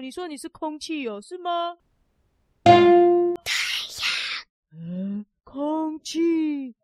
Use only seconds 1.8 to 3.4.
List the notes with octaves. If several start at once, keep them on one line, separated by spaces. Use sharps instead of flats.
F4